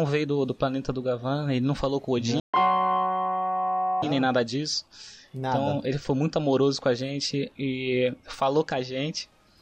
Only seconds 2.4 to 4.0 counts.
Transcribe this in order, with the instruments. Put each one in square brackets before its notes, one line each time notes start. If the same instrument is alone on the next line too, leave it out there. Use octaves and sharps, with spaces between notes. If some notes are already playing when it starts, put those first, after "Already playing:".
[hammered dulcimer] F#3 C6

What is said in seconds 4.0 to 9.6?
Não. nem nada disso. Nada. Então ele foi muito amoroso com a gente e falou com a gente.